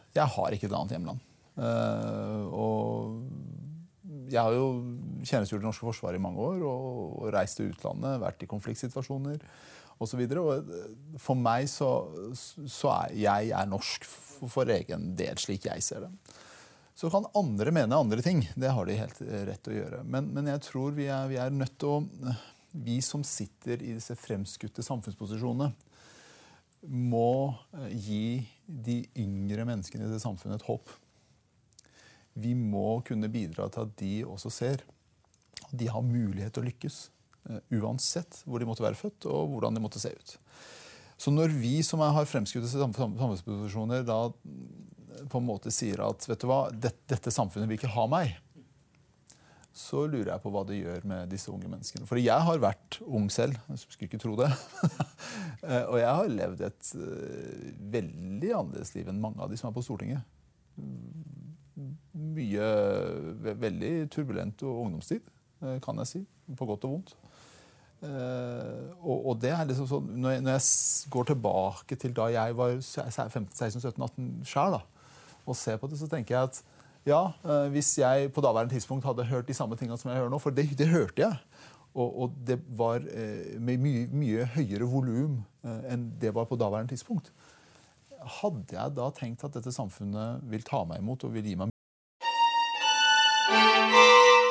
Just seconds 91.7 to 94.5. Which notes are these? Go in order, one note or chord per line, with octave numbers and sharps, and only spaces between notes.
A#5
A5 F#6
A3 G4 A4 G5
B4 A#5 C6 D6 E6 B6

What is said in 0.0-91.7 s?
Jeg har ikke et annet hjemland. Uh, og jeg har jo tjenestegjort i det norske forsvaret i mange år og, og reist til utlandet, vært i konfliktsituasjoner osv. For meg så, så er jeg er norsk for, for egen del, slik jeg ser det. Så kan andre mene andre ting. Det har de helt rett til å gjøre. Men, men jeg tror vi er, vi er nødt til å Vi som sitter i disse fremskutte samfunnsposisjonene, må eh, gi de yngre menneskene i det samfunnet et håp. Vi må kunne bidra til at de også ser at de har mulighet til å lykkes. Eh, Uansett hvor de måtte være født og hvordan de måtte se ut. Så når vi som har fremskutte sam- sam- samfunnsposisjoner, da mm, på en måte sier at vet du hva, dette, dette samfunnet vil ikke ha meg, så lurer jeg på hva det gjør med disse unge menneskene. For jeg har vært ung selv. Jeg skulle ikke tro det. Eh, og jeg har levd et eh, veldig annerledes liv enn mange av de som er på Stortinget. Mye veldig turbulent og ungdomstid, kan jeg si. På godt og vondt. Eh, og, og det er liksom sånn, når jeg, når jeg går tilbake til da jeg var 15-16-17-18 sjøl, og ser på det, så tenker jeg at ja, eh, hvis jeg på daværende tidspunkt hadde hørt de samme tingene som jeg hører nå, for det, det hørte jeg, og, og det var eh, med mye, mye høyere volum eh, enn det var på daværende tidspunkt. Hadde jeg da tenkt at dette samfunnet vil ta meg imot og vil gi meg